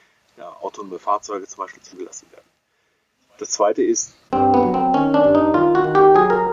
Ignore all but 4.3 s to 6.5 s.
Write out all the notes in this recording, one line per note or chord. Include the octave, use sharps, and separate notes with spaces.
G2 C4
B3
F#3
C4
D#3 C#4
D4
G2
D#4
D#3 F4
F#4
D#3
G4
F#3 G#4
A#4